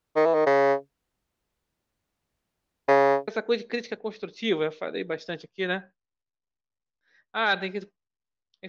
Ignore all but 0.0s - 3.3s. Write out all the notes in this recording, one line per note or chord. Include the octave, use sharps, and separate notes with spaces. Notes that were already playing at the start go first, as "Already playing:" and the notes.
D#3
E3
D#3
C#3
C#3